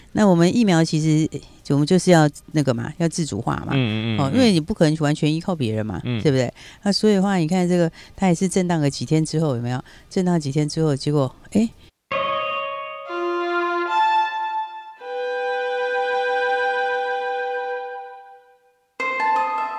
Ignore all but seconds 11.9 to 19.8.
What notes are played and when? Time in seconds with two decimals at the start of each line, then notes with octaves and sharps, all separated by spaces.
12.12 C#5 D#5
13.07 F4
13.88 A5
15.00 B4 G5
19.00 C5
19.20 A5
19.36 D#6
19.58 E5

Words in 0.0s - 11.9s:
那我们疫苗其实。我们就是要那个嘛，要自主化嘛，嗯嗯哦，因为你不可能完全依靠别人嘛，嗯、对不对？那所以的话，你看这个，它也是震荡了几天之后，有没有？震荡几天之后，结果，哎，